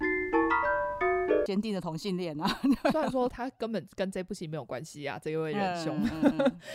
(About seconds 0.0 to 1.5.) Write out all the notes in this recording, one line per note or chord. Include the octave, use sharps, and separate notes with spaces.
D#4 F#4 A6 C7
E4 A#4 G#5 A5 C#6 A6
A#5 B5 C#6 D#6 F6 B6
D5 B5 G6
F#4 F5 D#6 A6 C#7
D#4 G#4 A4 B4 D5 D#5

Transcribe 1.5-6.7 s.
坚定的同性恋啊，虽然说他根本跟这部戏没有关系啊， 这一位仁兄，嗯、